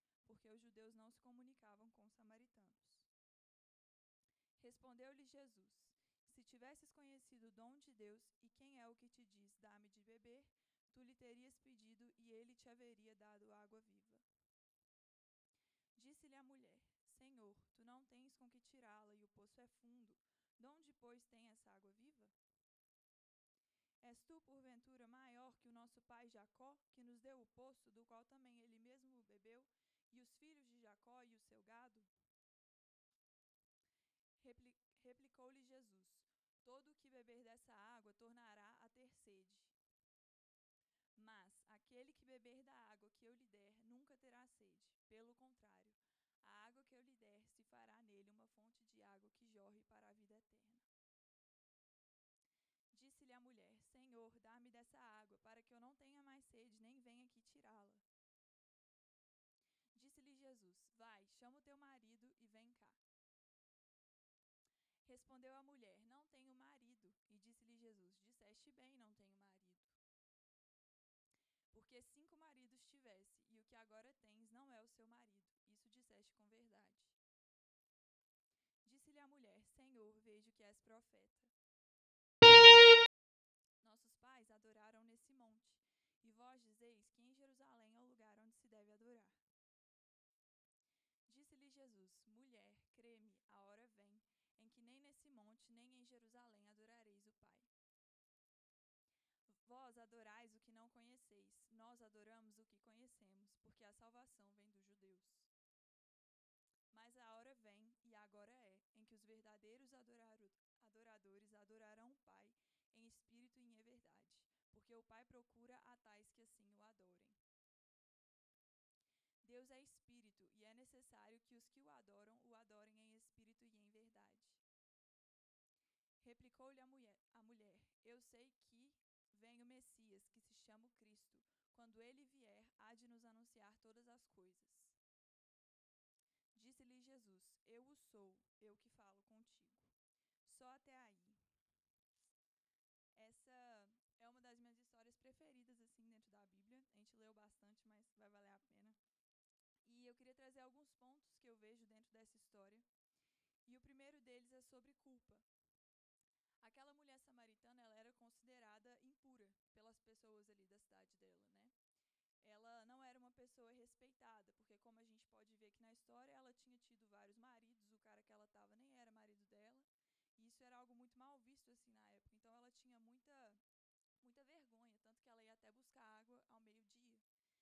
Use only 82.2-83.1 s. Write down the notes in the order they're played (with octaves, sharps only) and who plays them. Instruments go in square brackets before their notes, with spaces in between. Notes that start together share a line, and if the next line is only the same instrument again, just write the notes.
[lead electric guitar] A#4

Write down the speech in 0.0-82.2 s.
Porque os judeus não se comunicavam com os samaritanos. Respondeu-lhe Jesus: Se tivesses conhecido o dom de Deus e quem é o que te diz, dá-me de beber, tu lhe terias pedido e ele te haveria dado água viva. Disse-lhe a mulher: Senhor, tu não tens com que tirá-la e o poço é fundo. De onde, pois, tem essa água viva? És tu, porventura, maior que o nosso pai Jacó, que nos deu o poço, do qual também ele mesmo bebeu, e os filhos de Jacó e o seu gado? Repli Replicou-lhe Jesus: Todo o que beber dessa água tornará a ter sede. Mas aquele que beber da água que eu lhe der nunca terá sede. Pelo contrário, a água que eu lhe der se fará nele uma fonte de água que jorre para a vida eterna. Disse-lhe a mulher: Senhor, dá-me dessa água, para que eu não tenha mais sede, nem venha aqui tirá-la. Disse-lhe Jesus: Vai, chama o teu marido e vem cá. Respondeu a mulher: Não tenho marido. E disse-lhe Jesus: Disseste bem, não tenho marido. Porque cinco maridos tivesse, e o que agora tens não é o seu marido. Isso disseste com verdade. Disse-lhe a mulher: Senhor, vejo que és profeta.